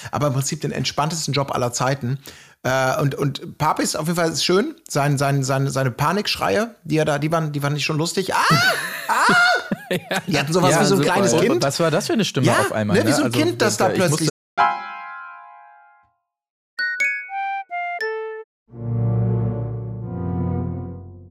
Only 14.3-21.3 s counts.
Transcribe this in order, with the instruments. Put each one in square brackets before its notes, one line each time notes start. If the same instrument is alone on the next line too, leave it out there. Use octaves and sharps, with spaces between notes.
[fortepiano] F5 G5 G#5 B5 C6 E6
[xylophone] F#6 [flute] A#6
[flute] G#6 [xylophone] C#7 D#7
[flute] G5
F5
[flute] A4 [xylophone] A6
[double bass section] B1 A#2 D3 F#3
F#1 C3 F3 B3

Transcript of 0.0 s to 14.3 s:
Aber im Prinzip den entspanntesten Job aller Zeiten. Äh, und, und Papis auf jeden Fall ist schön. Sein, sein, seine, seine Panikschreie, die er da, die waren, die waren nicht schon lustig. Ah! Ah! Die hatten sowas Ja, wie so ein super. kleines Kind. Was war das für eine Stimme Ja, auf einmal? ne, wie so ein Kind, das da ich plötzlich